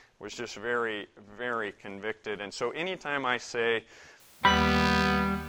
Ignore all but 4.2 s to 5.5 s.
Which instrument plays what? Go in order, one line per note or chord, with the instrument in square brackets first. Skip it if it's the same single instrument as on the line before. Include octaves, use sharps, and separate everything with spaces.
[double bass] D#2 [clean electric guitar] G3 [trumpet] B3 [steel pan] B5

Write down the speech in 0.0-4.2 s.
was just very, very convicted. And so anytime I say,